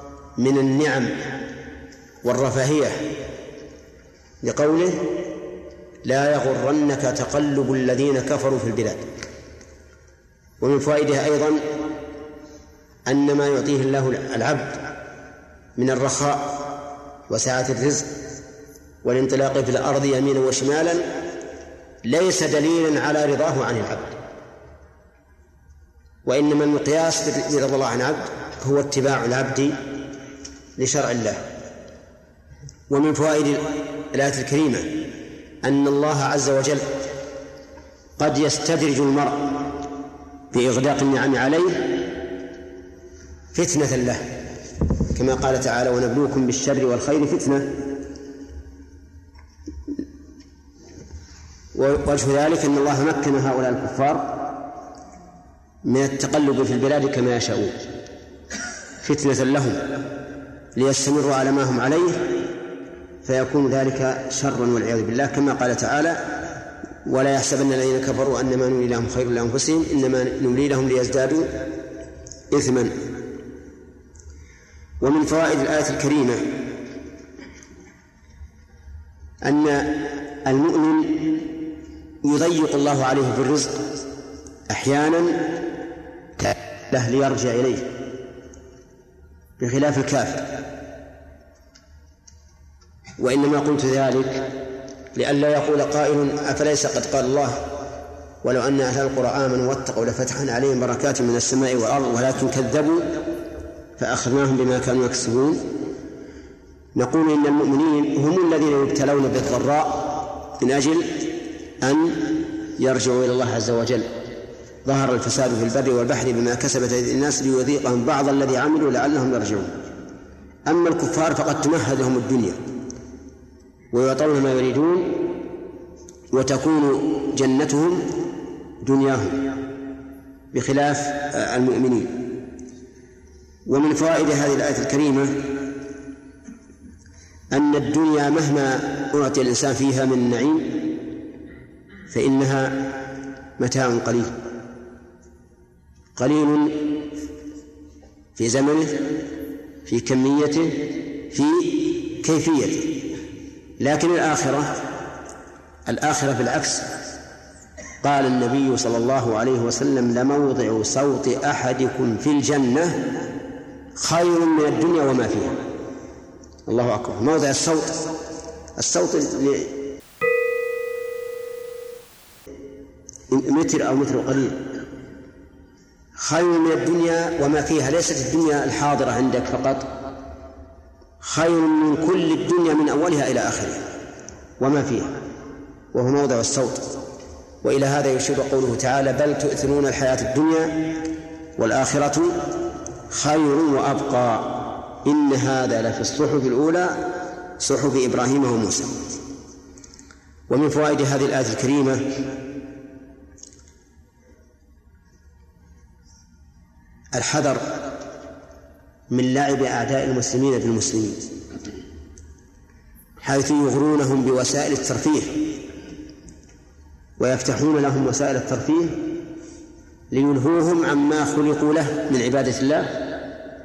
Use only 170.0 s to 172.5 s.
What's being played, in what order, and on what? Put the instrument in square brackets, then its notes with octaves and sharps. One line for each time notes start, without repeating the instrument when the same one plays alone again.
[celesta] A#4 B4 D#6 B6 D#7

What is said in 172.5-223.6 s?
متر أو متر قليل. خير من الدنيا وما فيها ليست الدنيا الحاضرة عندك فقط. خير من كل الدنيا من أولها إلى آخرها وما فيها وهو موضع الصوت. وإلى هذا يشير قوله تعالى بل تؤثرون الحياة الدنيا والآخرة خير وأبقى. إن هذا لفي الصحف الأولى صحف إبراهيم وموسى. ومن فوائد هذه الآية الكريمة الحذر من لعب أعداء المسلمين بالمسلمين حيث يغرونهم بوسائل الترفيه ويفتحون لهم وسائل الترفيه ليلهوهم عما خلقوا له من عبادة الله